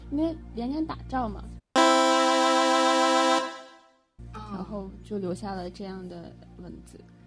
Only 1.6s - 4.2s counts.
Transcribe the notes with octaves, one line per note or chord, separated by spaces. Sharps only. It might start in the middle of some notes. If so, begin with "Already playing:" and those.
C4 E4